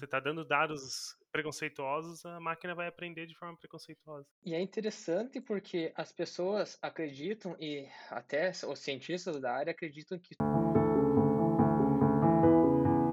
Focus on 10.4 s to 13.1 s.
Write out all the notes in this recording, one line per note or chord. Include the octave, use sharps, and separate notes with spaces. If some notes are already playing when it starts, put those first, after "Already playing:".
Already playing: D2
E3
D2 A4
C#3
D2
E3
D2
C#3
D2
E3
E2 B4
C#3
E2